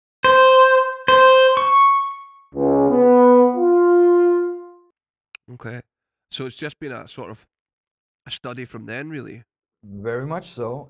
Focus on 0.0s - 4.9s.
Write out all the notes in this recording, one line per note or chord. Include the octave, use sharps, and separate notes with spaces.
C5
C5
C#6
C#2
B3
F4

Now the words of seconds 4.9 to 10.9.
Okay. So it's just been a sort of a study from then, really. Very much so.